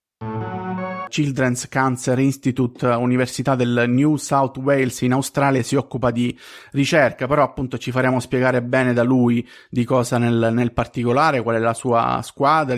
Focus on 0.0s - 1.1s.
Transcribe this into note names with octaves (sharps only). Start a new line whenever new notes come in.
A2
F#3
C#5